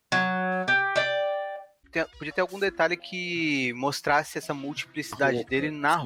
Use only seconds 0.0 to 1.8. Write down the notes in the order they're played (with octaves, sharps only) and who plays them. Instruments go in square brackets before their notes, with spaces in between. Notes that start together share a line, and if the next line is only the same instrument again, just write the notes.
[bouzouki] F#3
G4
D5 G5